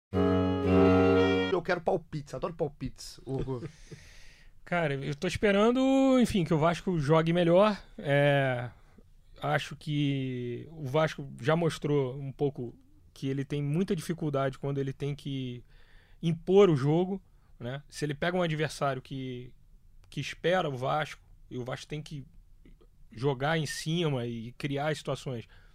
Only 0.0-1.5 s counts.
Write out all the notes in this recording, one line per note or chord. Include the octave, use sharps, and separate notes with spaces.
F#2 G#4
F#2 G4
A#4